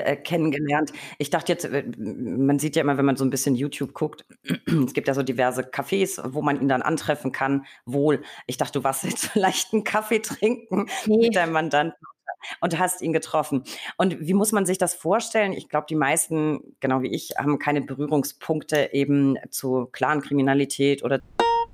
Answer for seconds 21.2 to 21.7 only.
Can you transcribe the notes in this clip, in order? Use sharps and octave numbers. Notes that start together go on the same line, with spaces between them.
A#4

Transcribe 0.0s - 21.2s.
äh, kennengelernt. Ich dachte jetzt, äh, man sieht ja immer, wenn man so ein bisschen YouTube guckt, es gibt ja so diverse Cafés, wo man ihn dann antreffen kann. Wohl. Ich dachte, du warst jetzt vielleicht einen Kaffee trinken nee. mit deinem Mandanten und hast ihn getroffen. Und wie muss man sich das vorstellen? Ich glaube, die meisten, genau wie ich, haben keine Berührungspunkte eben zu klaren Kriminalität oder